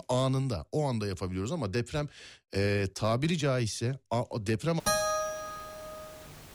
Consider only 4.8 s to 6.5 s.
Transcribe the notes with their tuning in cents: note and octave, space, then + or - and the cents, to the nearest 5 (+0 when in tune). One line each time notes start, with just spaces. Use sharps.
D#5 +0 G#5 -15